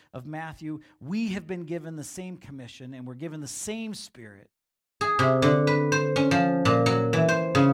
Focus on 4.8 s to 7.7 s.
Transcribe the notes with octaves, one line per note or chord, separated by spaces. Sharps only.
G#4
C3
D3
B4
C5
C#4
F3
A#2
F#3
E3
C5
C#3